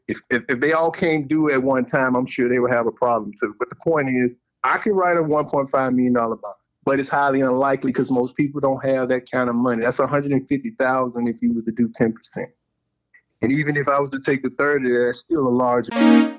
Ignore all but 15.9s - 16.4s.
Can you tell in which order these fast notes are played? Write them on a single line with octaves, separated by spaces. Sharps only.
A#3 C#4 D#4